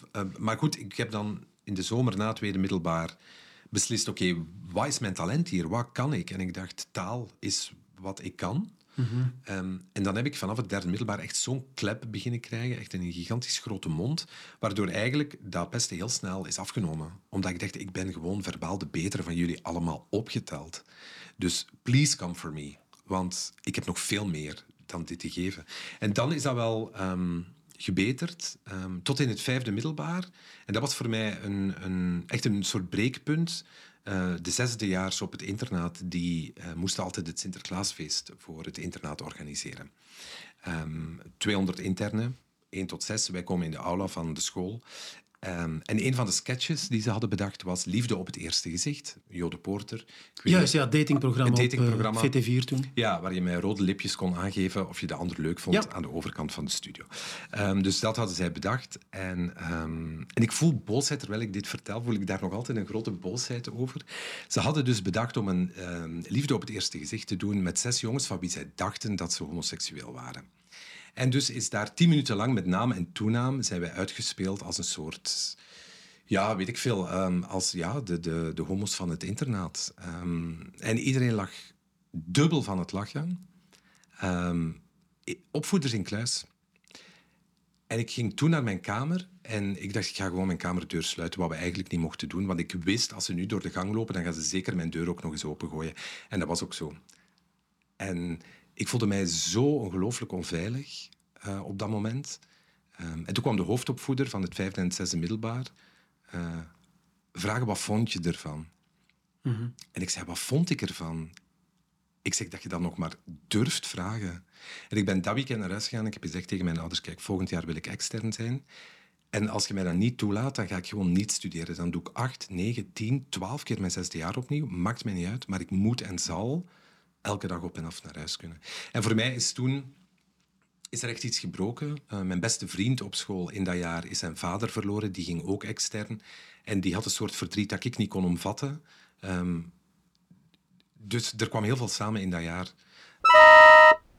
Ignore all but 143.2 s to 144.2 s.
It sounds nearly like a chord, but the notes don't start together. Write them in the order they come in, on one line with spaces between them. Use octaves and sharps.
E6 B5 D#5 A#5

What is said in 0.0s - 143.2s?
eh, maar goed, ik heb dan in de zomer na tweede middelbaar beslist, oké, wat is mijn talent hier? Wat kan ik? En ik dacht, taal is wat ik kan. Ehm, en dan heb ik vanaf het derde middelbaar echt zo'n klep beginnen krijgen, echt een gigantisch grote mond, waardoor eigenlijk dat pesten heel snel is afgenomen. Omdat ik dacht, ik ben gewoon verbaal de betere van jullie allemaal opgeteld. Dus please come for me, want ik heb nog veel meer dan dit te geven. En dan is dat wel... ehm, gebeterd ehm, tot in het vijfde middelbaar. En dat was voor mij een, een, echt een soort breekpunt. Uh, de zesdejaars op het internaat die uh, moesten altijd het Sinterklaasfeest voor het internaat organiseren. Um, 200 internen, 1 tot 6. Wij komen in de aula van de school. Um, en een van de sketches die ze hadden bedacht was Liefde op het eerste gezicht. Jode Porter. Juist, ja, datingprogramma, datingprogramma op uh, VT4 toen. Ja, waar je met rode lipjes kon aangeven of je de ander leuk vond ja. aan de overkant van de studio. Um, dus dat hadden zij bedacht. En, um, en ik voel boosheid, terwijl ik dit vertel, voel ik daar nog altijd een grote boosheid over. Ze hadden dus bedacht om een Liefde op het eerste gezicht te doen met zes jongens van wie zij dachten dat ze homoseksueel waren. En dus is daar tien minuten lang met naam en toenaam zijn wij uitgespeeld als een soort... Ja, weet ik veel. Um, als ja, de, de, de homo's van het internaat. Um, en iedereen lag dubbel van het lachen. Um, opvoeders in kluis. En ik ging toen naar mijn kamer en ik dacht, ik ga gewoon mijn kamerdeur sluiten, wat we eigenlijk niet mochten doen. Want ik wist, als ze nu door de gang lopen, dan gaan ze zeker mijn deur ook nog eens opengooien. En dat was ook zo. En ik voelde mij zo ongelooflijk onveilig uh, op dat moment. Um, en toen kwam de hoofdopvoeder van het vijfde en het zesde middelbaar uh, vragen wat vond je ervan? Mm -hmm. En ik zei, wat vond ik ervan? Ik zeg dat je dat nog maar durft vragen. En ik ben dat weekend naar huis gegaan ik heb gezegd tegen mijn ouders, kijk, volgend jaar wil ik extern zijn. En als je mij dat niet toelaat, dan ga ik gewoon niet studeren. Dan doe ik acht, negen, tien, twaalf keer mijn zesde jaar opnieuw. Maakt mij niet uit, maar ik moet en zal elke dag op en af naar huis kunnen. En voor mij is toen is er echt iets gebroken. Uh, mijn beste vriend op school in dat jaar is zijn vader verloren. Die ging ook extern. En die had een soort verdriet dat ik niet kon omvatten. Um, dus er kwam heel veel samen in dat jaar.